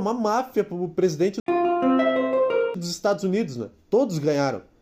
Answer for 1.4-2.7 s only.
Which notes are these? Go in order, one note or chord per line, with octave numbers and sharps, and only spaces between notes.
F4
F4
C4
E5
C5
C5
A#4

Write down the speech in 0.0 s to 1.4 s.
uma máfia pro presidente